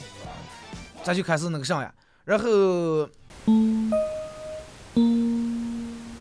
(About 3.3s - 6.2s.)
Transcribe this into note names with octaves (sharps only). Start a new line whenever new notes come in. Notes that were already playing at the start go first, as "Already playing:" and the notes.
A3
D#5
A#3